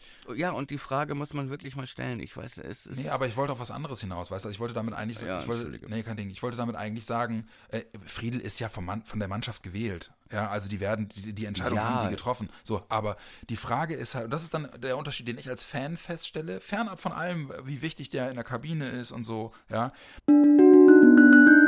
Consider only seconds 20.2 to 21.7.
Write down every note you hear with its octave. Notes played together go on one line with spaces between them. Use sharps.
D4
D4
F#4
D4
D#4 F#6
B3
D4 F#6
D4 F#6
D#4 G6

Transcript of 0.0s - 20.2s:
Ja, und die Frage muss man wirklich mal stellen. Ich weiß, es ist Nee, aber ich wollte auf was anderes hinaus, weißt du, ich wollte damit eigentlich, Ja, ich wollte, nee, kein Ding, ich wollte damit eigentlich sagen, äh, Friedel ist ja vom Mann, von der Mannschaft gewählt, ja, also die werden, die, die Entscheidung Ja. haben die getroffen, so, aber die Frage ist halt, und das ist dann der Unterschied, den ich als Fan feststelle, fernab von allem, wie wichtig der in der Kabine ist und so, ja,